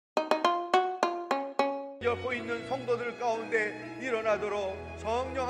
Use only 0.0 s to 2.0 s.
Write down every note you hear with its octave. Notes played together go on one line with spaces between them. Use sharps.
D#4
D#4
F4
F#4
F4
C#4
C#4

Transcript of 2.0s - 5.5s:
겪고 있는 성도들 가운데 일어나도록 성령